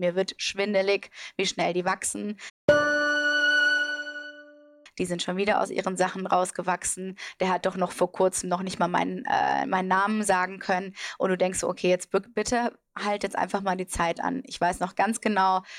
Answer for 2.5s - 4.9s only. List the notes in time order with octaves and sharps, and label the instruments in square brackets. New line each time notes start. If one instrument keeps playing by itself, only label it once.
[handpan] D5 [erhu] F#6